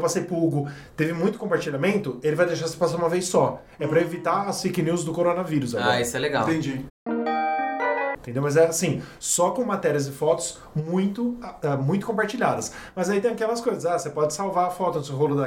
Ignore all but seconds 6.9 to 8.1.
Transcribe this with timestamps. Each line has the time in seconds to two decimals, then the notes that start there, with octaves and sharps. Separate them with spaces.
7.06 A#3 D#4 A#4
7.26 D#5 G5
7.59 C#4
7.80 A#4 B4 D5 B6
7.97 C#5 G#5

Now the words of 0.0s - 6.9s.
passei pro Hugo, teve muito compartilhamento, ele vai deixar você passar uma vez só. É para evitar as fake news do coronavírus agora. Ah, isso é legal. Entendi.